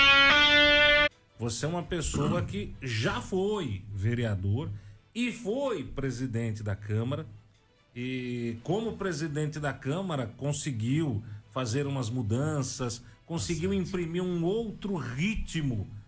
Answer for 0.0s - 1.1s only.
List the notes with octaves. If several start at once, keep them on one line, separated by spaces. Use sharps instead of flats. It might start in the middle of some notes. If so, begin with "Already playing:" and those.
Already playing: C#4
D4